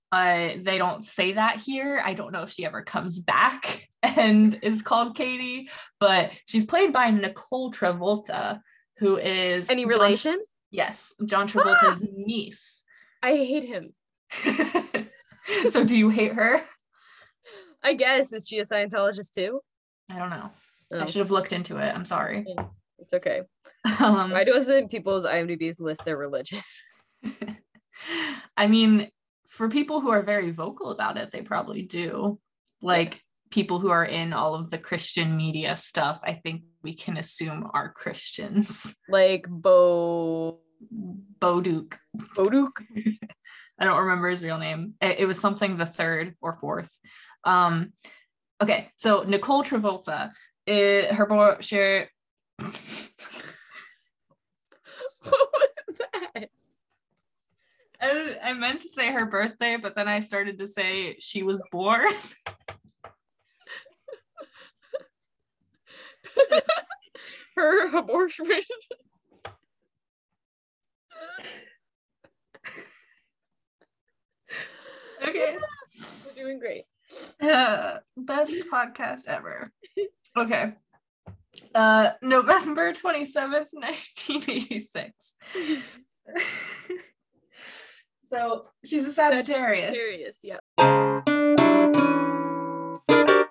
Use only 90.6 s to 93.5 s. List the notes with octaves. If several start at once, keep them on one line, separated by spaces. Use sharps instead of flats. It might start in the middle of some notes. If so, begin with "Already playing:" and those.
C#3 G#3 G#4 C5 A5 A#5
D4
F#3 G3 D4 E4
E3 C#4
D4 E4 G#4 A#4 B4 D5
F#4 G4 A#4 C5 D5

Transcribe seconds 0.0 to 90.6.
Uh, they don't say that here. I don't know if she ever comes back and is called Katie, but she's played by Nicole Travolta, who is Any John- relation? yes, John Travolta's niece. I hate him. so do you hate her? I guess. Is she a Scientologist too? I don't know. I Oh, should have looked into it. I'm sorry. it's okay. Um, Why doesn't people's IMDb's list their religion? I mean, for people who are very vocal about it, they probably do. Like Yes. people who are in all of the Christian media stuff, I think we can assume are Christians. Like Bo Bo Boduk. Boduk? I don't remember his real name. It, it was something the third or fourth. Um, okay, so Nicole Travolta, eh, her boy, she, what was that? I, I meant to say her birthday, but then I started to say she was born. Her abortion. okay. We're doing great. Uh, best podcast ever. Okay. Uh, November 27th, 1986. so she's a Sagittarius. Sagittarius, yeah.